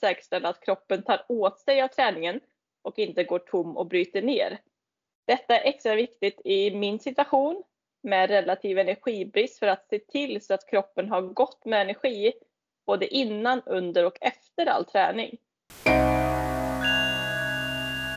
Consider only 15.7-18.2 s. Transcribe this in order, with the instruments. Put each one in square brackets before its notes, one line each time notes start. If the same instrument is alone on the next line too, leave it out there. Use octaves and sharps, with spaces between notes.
[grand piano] C2 D#4 D7 [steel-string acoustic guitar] C5 D#5 F#5
[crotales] F#6 G#6 F7